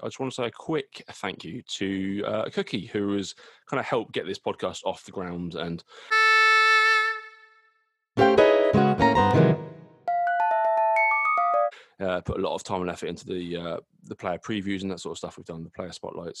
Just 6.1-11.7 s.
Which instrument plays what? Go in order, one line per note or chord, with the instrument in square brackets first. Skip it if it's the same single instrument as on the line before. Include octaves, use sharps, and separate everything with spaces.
[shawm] A4
[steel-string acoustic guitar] A3 C#4 G4 C5 F5 G5
D#4 E4 G#4 B4 C#5 D#5
C#3 G#3 B3 C#4 F#4
A2 A#3 C#4 A#5
G2 B3 C5 A#5
C3 D#3 E3 F#3 G#3
[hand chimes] F5
F#6
A5
E5
E5
A5
C#7
D6
D#6
F5
D5